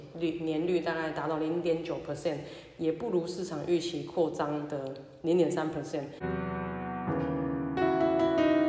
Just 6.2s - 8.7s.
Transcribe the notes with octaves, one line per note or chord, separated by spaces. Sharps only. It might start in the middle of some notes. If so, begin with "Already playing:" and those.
Already playing: E2 C3 F#3 F#4
D#2 C#3 E3
F#4
E4
E4
E4
D#4